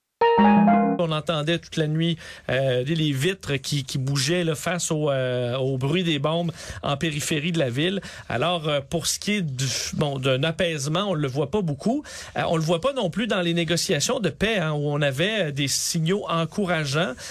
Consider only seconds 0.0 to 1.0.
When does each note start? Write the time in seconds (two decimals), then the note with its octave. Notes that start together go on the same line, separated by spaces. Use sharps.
0.21 A#4 A#5
0.38 G#3 A#5
0.44 G#5
0.57 F3
0.67 F5
0.73 C#4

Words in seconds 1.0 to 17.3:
On entendait toute la nuit euh, les vitres qui, qui bougeaient là, face au, euh, au bruit des bombes en périphérie de la ville. Alors, euh, pour ce qui est du, bon, d'un apaisement, on le voit pas beaucoup. Euh, on le voit pas non plus dans les négociations de paix, hein, où on avait euh, des signaux encourageants